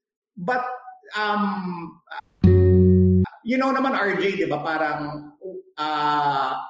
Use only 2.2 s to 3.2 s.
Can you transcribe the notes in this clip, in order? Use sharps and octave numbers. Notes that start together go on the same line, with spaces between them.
F#2 F#3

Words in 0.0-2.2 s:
But um,